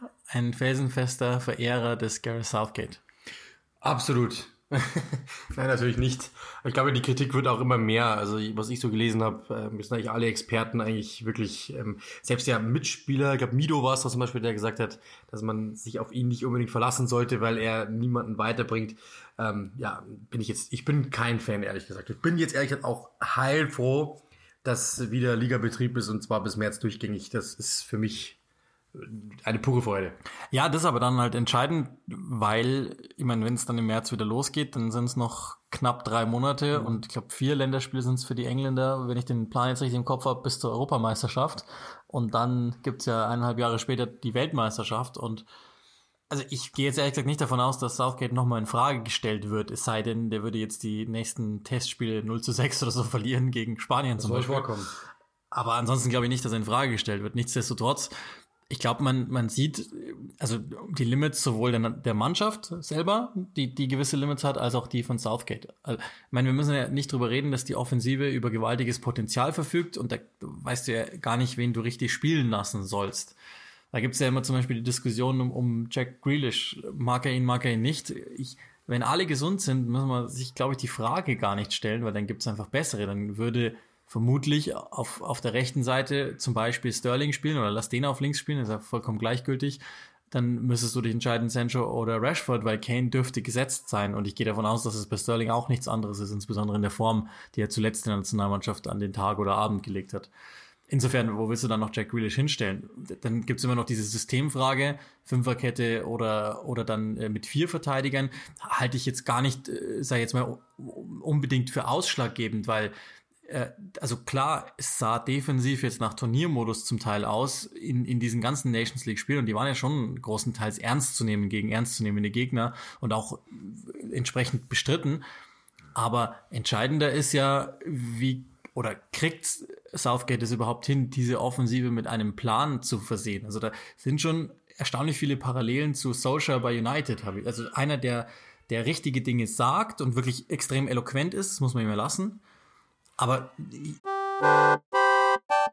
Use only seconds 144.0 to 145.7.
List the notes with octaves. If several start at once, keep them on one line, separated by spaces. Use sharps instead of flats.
G4
D3 D4 G4 B4 C5
G4 C5 B5
D5 G5 A5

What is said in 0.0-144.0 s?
ein felsenfester Verehrer des Gareth Southgate? Absolut. Nein, natürlich nicht. Ich glaube, die Kritik wird auch immer mehr. Also was ich so gelesen habe, müssen eigentlich alle Experten eigentlich wirklich, ähm, selbst der Mitspieler, ich glaube Mido war es zum Beispiel, der gesagt hat, dass man sich auf ihn nicht unbedingt verlassen sollte, weil er niemanden weiterbringt. Ähm, ja, bin ich jetzt, ich bin kein Fan, ehrlich gesagt. Ich bin jetzt ehrlich gesagt auch heilfroh, dass wieder Ligabetrieb ist und zwar bis März durchgängig. Das ist für mich eine pure Freude. Ja, das ist aber dann halt entscheidend, weil, ich meine, wenn es dann im März wieder losgeht, dann sind es noch knapp drei Monate mhm. und ich glaube vier Länderspiele sind es für die Engländer, wenn ich den Plan jetzt richtig im Kopf habe, bis zur Europameisterschaft. Und dann gibt's ja eineinhalb Jahre später die Weltmeisterschaft und also ich gehe jetzt ehrlich gesagt nicht davon aus, dass Southgate nochmal in Frage gestellt wird, es sei denn, der würde jetzt die nächsten Testspiele 0 zu 6 oder so verlieren gegen Spanien das zum Beispiel. Vorkommen. Aber ansonsten glaube ich nicht, dass er in Frage gestellt wird. Nichtsdestotrotz ich glaube, man, man sieht, also die Limits sowohl der, der Mannschaft selber, die, die gewisse Limits hat, als auch die von Southgate. Also, ich meine, wir müssen ja nicht drüber reden, dass die Offensive über gewaltiges Potenzial verfügt und da weißt du ja gar nicht, wen du richtig spielen lassen sollst. Da gibt's ja immer zum Beispiel die Diskussion um, um Jack Grealish. Mag er ihn, mag er ihn nicht? Ich, wenn alle gesund sind, muss man sich, glaube ich, die Frage gar nicht stellen, weil dann gibt's einfach bessere. Dann würde vermutlich auf, auf der rechten Seite zum Beispiel Sterling spielen oder lass den auf links spielen, ist ja vollkommen gleichgültig. Dann müsstest du dich entscheiden, Sancho oder Rashford, weil Kane dürfte gesetzt sein. Und ich gehe davon aus, dass es bei Sterling auch nichts anderes ist, insbesondere in der Form, die er zuletzt in der Nationalmannschaft an den Tag oder Abend gelegt hat. Insofern, wo willst du dann noch Jack Grealish hinstellen? Dann gibt's immer noch diese Systemfrage, Fünferkette oder, oder dann äh, mit vier Verteidigern, halte ich jetzt gar nicht, äh, ich jetzt mal, unbedingt für ausschlaggebend, weil also klar, es sah defensiv jetzt nach Turniermodus zum Teil aus in, in diesen ganzen Nations League Spielen und die waren ja schon großenteils ernst zu nehmen gegen ernstzunehmende Gegner und auch entsprechend bestritten. Aber entscheidender ist ja, wie oder kriegt Southgate es überhaupt hin, diese Offensive mit einem Plan zu versehen? Also da sind schon erstaunlich viele Parallelen zu Solskjaer bei United. Also einer, der, der richtige Dinge sagt und wirklich extrem eloquent ist, das muss man ihm lassen aber